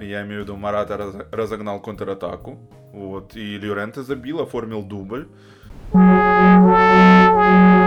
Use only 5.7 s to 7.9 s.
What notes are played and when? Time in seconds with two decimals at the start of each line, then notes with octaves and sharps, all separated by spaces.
5.94 F#3 G#4
6.65 A4
7.36 G#4